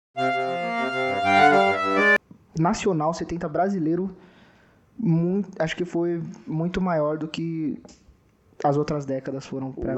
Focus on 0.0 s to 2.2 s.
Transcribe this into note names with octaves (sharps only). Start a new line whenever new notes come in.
C3 F5
C3
F3
A#3
C3
C3
G2
G2 G5
D3 F#5
G3 F5
G2
E5
G2
G#3 D5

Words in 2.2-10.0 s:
nacional, 70 brasileiro. Muito, acho que foi muito maior do que as outras décadas foram O pra mim.